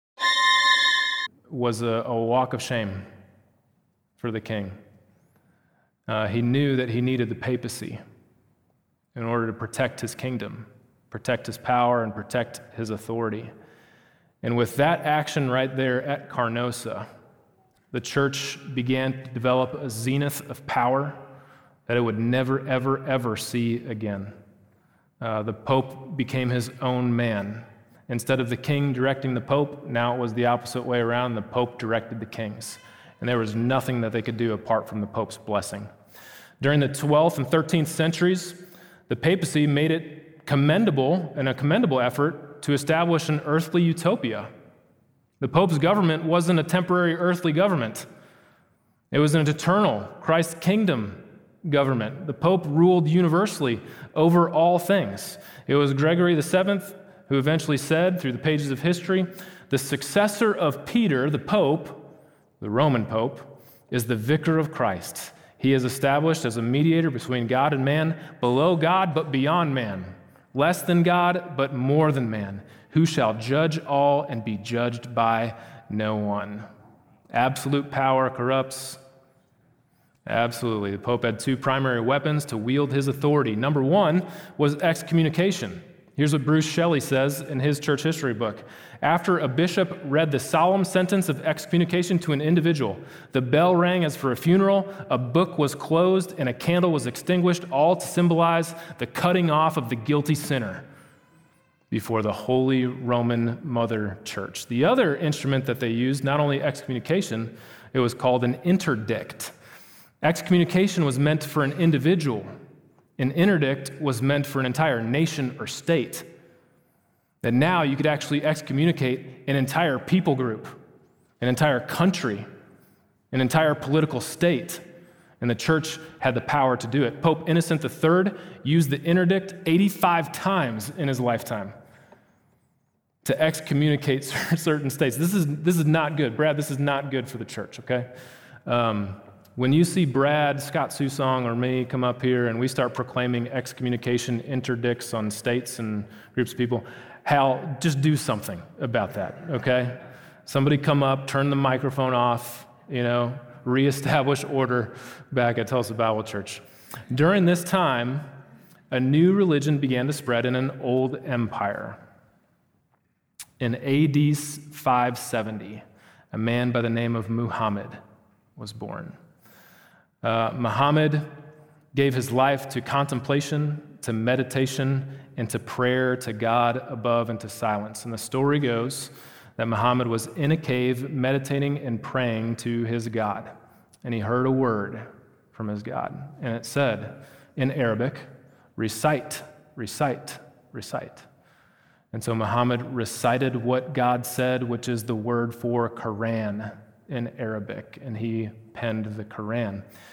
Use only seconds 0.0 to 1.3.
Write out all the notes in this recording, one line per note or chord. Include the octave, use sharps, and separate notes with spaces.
C6 A6 A#6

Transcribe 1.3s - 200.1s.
was a, a walk of shame for the king. Uh, he knew that he needed the papacy in order to protect his kingdom, protect his power, and protect his authority. And with that action right there at Canossa, the church began to develop a zenith of power that it would never, ever, ever see again. Uh, the Pope became his own man. Instead of the king directing the Pope, now it was the opposite way around. The Pope directed the kings. And there was nothing that they could do apart from the Pope's blessing. During the 12th and 13th centuries, the papacy made it commendable and a commendable effort to establish an earthly utopia. The Pope's government wasn't a temporary earthly government, it was an eternal Christ's kingdom government. The Pope ruled universally over all things. It was Gregory VII who eventually said, through the pages of history, the successor of Peter, the Pope, the Roman Pope, is the vicar of Christ. He is established as a mediator between God and man, below God but beyond man, less than God but more than man, who shall judge all and be judged by no one. Absolute power corrupts. Absolutely. The Pope had two primary weapons to wield his authority. Number one was excommunication. Here's what Bruce Shelley says in his church history book. After a bishop read the solemn sentence of excommunication to an individual, the bell rang as for a funeral, a book was closed, and a candle was extinguished, all to symbolize the cutting off of the guilty sinner before the Holy Roman Mother Church. The other instrument that they used, not only excommunication, it was called an interdict. Excommunication was meant for an individual an interdict was meant for an entire nation or state. That now you could actually excommunicate an entire people group, an entire country, an entire political state. And the church had the power to do it. Pope Innocent III used the interdict 85 times in his lifetime to excommunicate certain states. This is, this is not good. Brad, this is not good for the church, okay? Um, when you see Brad, Scott Susong, or me come up here and we start proclaiming excommunication interdicts on states and groups of people, Hal, just do something about that, okay? Somebody come up, turn the microphone off, you know, reestablish order back at Tulsa Bible Church. During this time, a new religion began to spread in an old empire. In AD 570, a man by the name of Muhammad was born. Uh, Muhammad gave his life to contemplation, to meditation, and to prayer to God above and to silence. And the story goes that Muhammad was in a cave meditating and praying to his God. And he heard a word from his God. And it said in Arabic, recite, recite, recite. And so Muhammad recited what God said, which is the word for Quran in Arabic, and he penned the Quran.